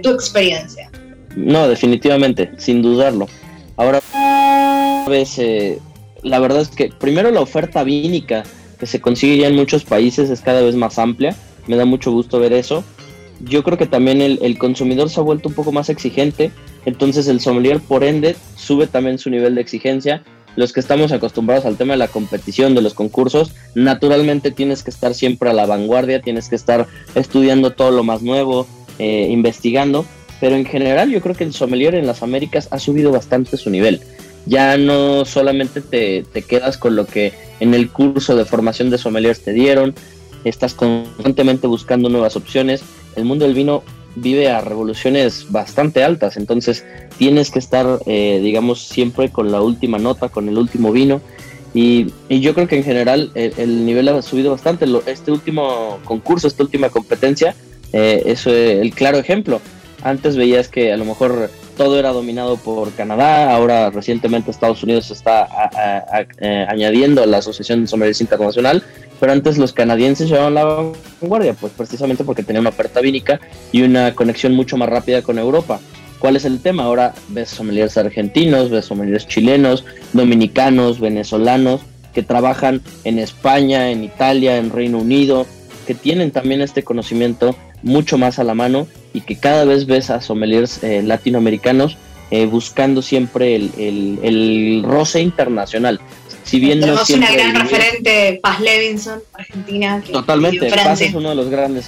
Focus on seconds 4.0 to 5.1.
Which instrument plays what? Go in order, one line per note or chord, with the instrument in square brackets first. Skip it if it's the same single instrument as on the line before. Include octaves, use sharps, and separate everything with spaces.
[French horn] C#4 [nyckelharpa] G#5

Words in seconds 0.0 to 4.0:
tu experiencia? No, definitivamente, sin dudarlo. Ahora